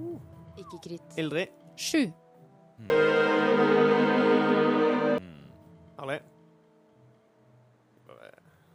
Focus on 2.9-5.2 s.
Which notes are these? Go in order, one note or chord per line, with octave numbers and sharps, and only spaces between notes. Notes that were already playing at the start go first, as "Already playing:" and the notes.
Already playing: D#3 G#3 B3 D#4 A#4 C5
G#4 A#4
A#4 C5
G#4 A#4
C5 D5